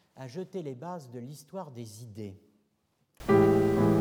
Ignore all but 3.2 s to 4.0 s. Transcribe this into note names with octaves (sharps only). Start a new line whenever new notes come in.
A2 E3 G#3 G4
A2 E3 G#3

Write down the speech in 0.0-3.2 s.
a jeté les bases de l'histoire des idées.